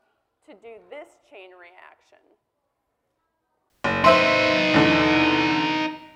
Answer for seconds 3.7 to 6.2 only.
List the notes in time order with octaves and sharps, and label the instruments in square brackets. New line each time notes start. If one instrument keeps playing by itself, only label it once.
[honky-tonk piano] F#1
[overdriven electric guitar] D#4 B4 [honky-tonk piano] C5 E5 C6
[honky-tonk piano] E2 D3